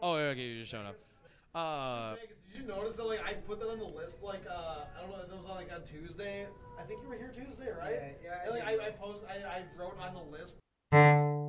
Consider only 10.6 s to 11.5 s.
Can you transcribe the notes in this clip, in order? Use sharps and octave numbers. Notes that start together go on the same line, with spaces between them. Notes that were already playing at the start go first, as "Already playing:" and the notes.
D3